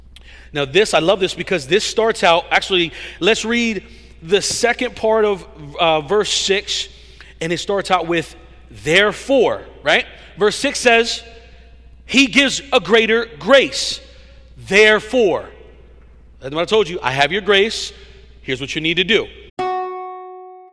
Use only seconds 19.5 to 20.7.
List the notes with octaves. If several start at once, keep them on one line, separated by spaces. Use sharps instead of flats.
F#4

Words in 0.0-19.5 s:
Now, this, I love this because this starts out, actually, let's read the second part of uh, verse 6, and it starts out with, therefore, right? Verse 6 says, He gives a greater grace. Therefore, that's what I told you. I have your grace. Here's what you need to do.